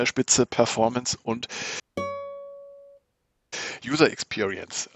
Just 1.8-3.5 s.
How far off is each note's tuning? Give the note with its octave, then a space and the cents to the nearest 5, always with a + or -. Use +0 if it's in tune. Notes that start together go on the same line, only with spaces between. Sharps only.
C#5 +25